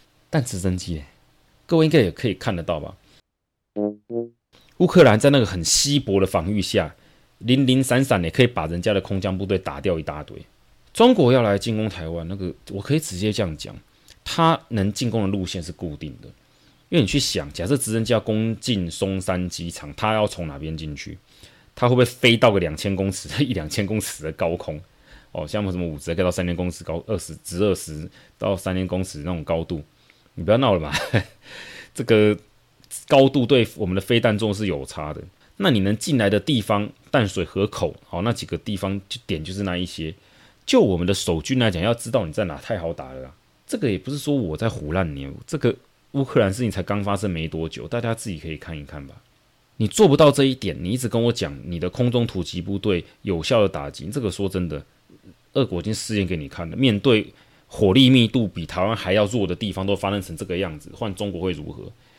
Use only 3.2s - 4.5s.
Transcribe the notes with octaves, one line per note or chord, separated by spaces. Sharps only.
G#2
A#2